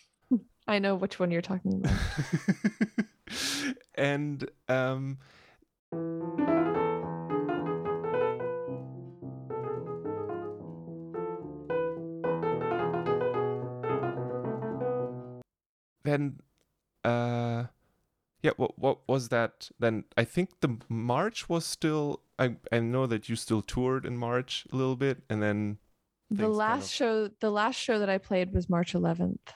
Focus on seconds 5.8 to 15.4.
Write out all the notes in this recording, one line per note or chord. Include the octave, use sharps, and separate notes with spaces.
E3
F3
D4
E2 E4
F4
G#4
E2 A4
E2
D3 G#4
F4
E2
G#4
E2 G#4
A4
B2 B4
A4
F3 B4
C2
F3
C2
B2 A4
G#4
A4
E2
G#4
G#2 A4
G#4
F3 F4
G#4
E2
E3
F3 A4
D2
E3 B4
E3
E2 B4
A4
B2
A4
F4
E2 G#4
F4
B2 G#4
B4
B2 G#4
B2
A4
C2 G#4
F4
B2
B3
C2 A3
A3
C2
B3
B2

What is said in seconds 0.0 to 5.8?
i know which one you're talking about and um